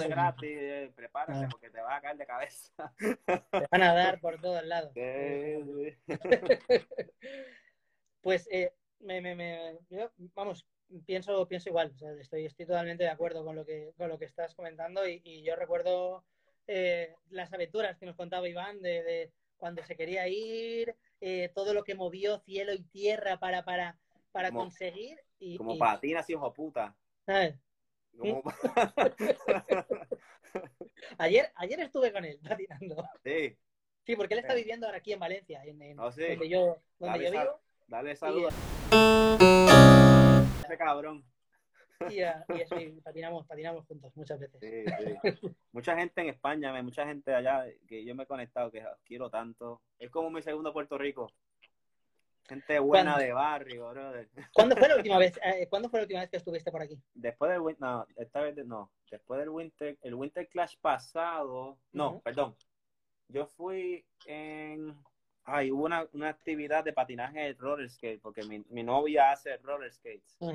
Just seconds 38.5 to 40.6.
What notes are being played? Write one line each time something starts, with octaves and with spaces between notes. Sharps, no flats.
A3
F#3
C2 C#4 D5 D#5